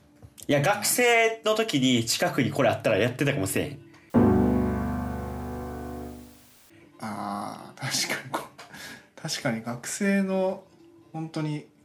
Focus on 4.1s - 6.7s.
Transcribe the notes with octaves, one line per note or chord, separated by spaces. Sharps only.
G1 D2 B2